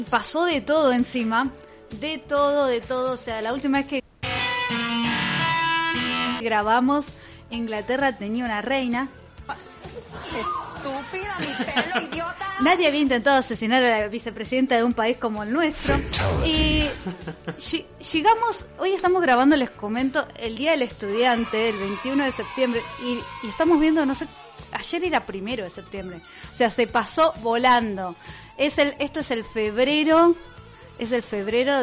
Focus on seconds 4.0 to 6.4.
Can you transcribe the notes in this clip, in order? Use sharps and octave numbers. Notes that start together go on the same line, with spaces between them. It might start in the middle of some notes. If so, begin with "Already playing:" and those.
C4 F#5
B4
A#3
D3 E4
E4
B3 E5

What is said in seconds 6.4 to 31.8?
grabamos, Inglaterra tenía una reina. Estúpida, mi pelo, idiota. Nadie había intentado asesinar a la vicepresidenta de un país como el nuestro. Y ll- llegamos, hoy estamos grabando, les comento, el Día del Estudiante, el 21 de septiembre, y, y estamos viendo, no sé, ayer era primero de septiembre. O sea, se pasó volando. Es el, esto es el febrero, es el febrero